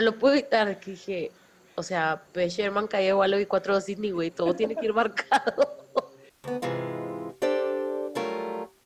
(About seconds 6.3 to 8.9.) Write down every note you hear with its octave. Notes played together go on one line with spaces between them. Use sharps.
D2 B3
G#2 C3 E3 G#3 F4
D4 G4 A4 C5 D5
F#3 G3 A3 F4 A#4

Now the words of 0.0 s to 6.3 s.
lo puedo evitar, que dije, o sea, P. Sherman, Calle Wallo y cuatro de Sydney, güey, todo tiene que ir marcado.